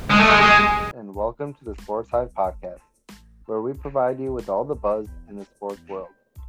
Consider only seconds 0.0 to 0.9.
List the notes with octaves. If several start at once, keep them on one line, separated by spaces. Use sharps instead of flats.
G#3
A3
G#3
G#3